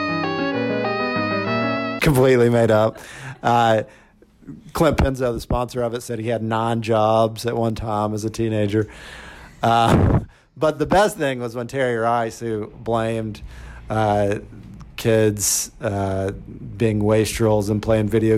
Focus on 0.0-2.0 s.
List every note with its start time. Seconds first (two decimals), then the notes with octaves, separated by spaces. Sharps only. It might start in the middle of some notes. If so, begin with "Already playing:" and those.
Already playing: G2 D#5
0.08 E3
0.23 G4 C#5
0.38 C#4
0.53 A#2 B4
0.69 G#3
0.84 G4 D#5
0.99 B3
1.16 G#2
1.31 G3
1.46 A#2 E5
1.61 C#4
1.76 A#2